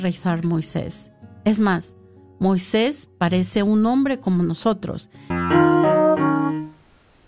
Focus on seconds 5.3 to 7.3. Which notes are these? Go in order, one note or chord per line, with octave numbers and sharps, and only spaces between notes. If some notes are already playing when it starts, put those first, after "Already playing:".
Already playing: F2
D#3 F4
F#3 D#4
D#3 C#4